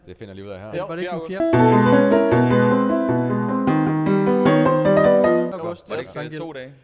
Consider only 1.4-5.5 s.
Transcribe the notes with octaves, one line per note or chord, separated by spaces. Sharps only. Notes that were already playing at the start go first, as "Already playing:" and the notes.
Already playing: E4
B2
A4
G#3
B4
C#4
E4 A#4
B2
G#3 B4
C4
E4
B2
G#3
C4
D#3
D#3
G3
B3
D#3 C#5
D#3 C5
G3 D5
D#5
B3 D5
F3 D#5